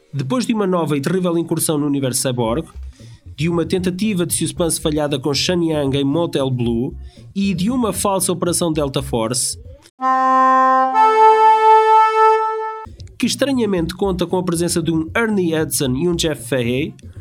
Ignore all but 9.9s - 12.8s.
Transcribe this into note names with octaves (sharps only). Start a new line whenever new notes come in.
C4
A4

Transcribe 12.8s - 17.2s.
que estranhamente conta com a presença de um Ernie Hudson e um Jeff Fahey,